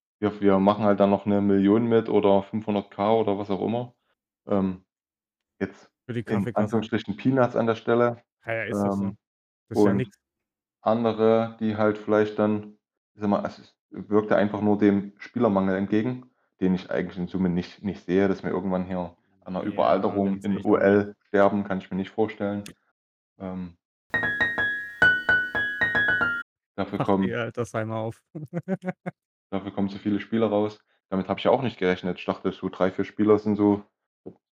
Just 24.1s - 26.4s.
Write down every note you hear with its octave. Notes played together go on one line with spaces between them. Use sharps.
A#6
G#6
A#6
G#6
F#6
F#6
G#6
A#6
G#6
F#6
F6